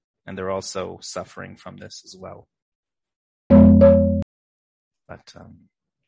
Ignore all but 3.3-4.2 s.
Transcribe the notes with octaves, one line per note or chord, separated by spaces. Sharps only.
F2 F3 G#3 B3 C#5
C#5